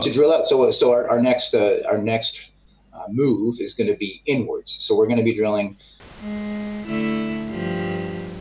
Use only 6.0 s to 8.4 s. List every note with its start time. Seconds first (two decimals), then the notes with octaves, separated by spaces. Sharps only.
6.20 G#3
6.86 D3 A3 E4
7.50 G2 F3 G4